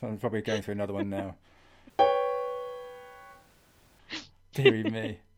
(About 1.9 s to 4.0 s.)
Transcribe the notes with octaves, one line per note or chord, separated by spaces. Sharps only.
B4 C#5 G5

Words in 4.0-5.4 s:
Deary me.